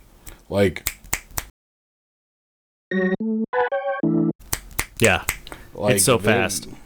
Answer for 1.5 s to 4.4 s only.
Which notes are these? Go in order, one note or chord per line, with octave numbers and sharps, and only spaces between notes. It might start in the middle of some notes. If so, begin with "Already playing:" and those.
F#3 G3 F#4 C#5 A#6
A3
B4 F#5 G#5 A5 B5
C#5 G5
E3 A3 D4 E4